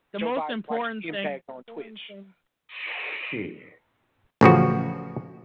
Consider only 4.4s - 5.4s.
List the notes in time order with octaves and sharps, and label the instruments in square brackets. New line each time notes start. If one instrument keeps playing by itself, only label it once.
[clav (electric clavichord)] A1 C#3 F3 F#4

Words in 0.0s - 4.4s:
the Joe most Biden important thing Impact on Twitch. shit.